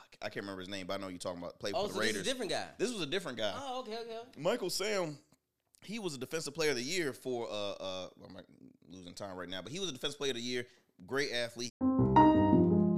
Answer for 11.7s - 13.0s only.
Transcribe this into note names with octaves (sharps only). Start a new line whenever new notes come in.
C4
C2
D#4 A#5
G2
F3
G#3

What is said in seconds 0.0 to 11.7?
I can't remember his name, but I know you're talking about. Played Oh, for so the this is Raiders. a different guy. This was a different guy. Oh, okay, okay. Michael Sam, he was a defensive player of the year for uh uh I'm losing time right now, but he was a defensive player of the year. Great athlete.